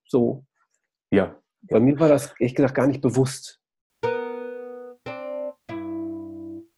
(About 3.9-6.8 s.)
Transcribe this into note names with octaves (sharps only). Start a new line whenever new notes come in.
B3 A#4
C4 D4
G2 E4